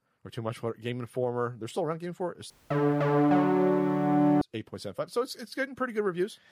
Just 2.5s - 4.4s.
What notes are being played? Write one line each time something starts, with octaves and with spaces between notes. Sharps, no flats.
D3
D3
F#3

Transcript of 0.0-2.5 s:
or too much water. Game Informer, they're still around Game Informer.